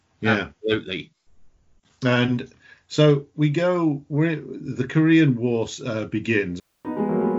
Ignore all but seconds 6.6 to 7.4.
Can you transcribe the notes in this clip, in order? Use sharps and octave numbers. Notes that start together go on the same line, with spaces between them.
B3 D#4
G#3 B3
F#3 A#3
G#3 B3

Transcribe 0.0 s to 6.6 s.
Yeah. Absolutely. And So we go. the Korean War uh, begins.